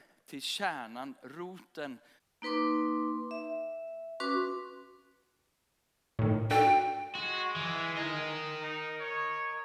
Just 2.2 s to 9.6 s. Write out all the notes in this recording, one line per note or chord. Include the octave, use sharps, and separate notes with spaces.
A#3 D#4 B4 C6 D6
E5
C#4 F#4 B4 C6 D6
A2 D#3
D4 F#4 A4 G5
G#3 F#4
E3
A#4 D#5
D#4
C#5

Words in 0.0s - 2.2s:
till kärnan, roten